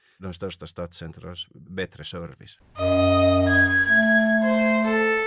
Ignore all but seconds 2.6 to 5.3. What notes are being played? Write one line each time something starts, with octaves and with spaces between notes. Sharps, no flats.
F#2 D#5
G#6
A3
C5
A4